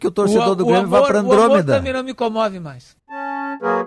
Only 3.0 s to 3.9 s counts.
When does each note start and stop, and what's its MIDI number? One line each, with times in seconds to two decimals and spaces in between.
3.10 3.53 61
3.10 3.53 81
3.62 3.81 54
3.62 3.81 58
3.62 3.81 66
3.62 3.81 68
3.62 3.81 70
3.62 3.81 71